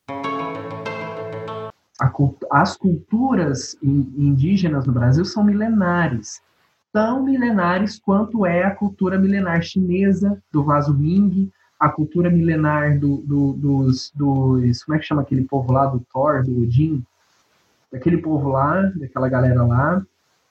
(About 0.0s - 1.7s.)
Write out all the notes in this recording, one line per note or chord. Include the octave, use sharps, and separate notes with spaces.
C#3
A3 C#5
E3
A2
A2
A3 C5
E3
A2
A2
A3